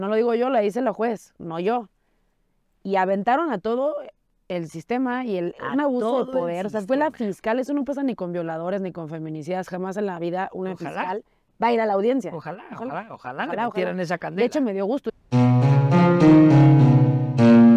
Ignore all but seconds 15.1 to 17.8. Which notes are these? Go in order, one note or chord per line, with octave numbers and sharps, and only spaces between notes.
B2
C#3
F3
D#3
C#3
B2
A#2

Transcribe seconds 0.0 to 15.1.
No lo digo yo, lo dice la juez, no yo. Y aventaron a todo el sistema y el, un abuso de poder. O sea, fue la fiscal, eso no pasa ni con violadores ni con feminicidas. Jamás en la vida una Ojalá. fiscal va a ir a la audiencia. Ojalá, Ojalá. ojalá, ojalá, Ojalá, le metieran esa candela. De hecho, me dio gusto.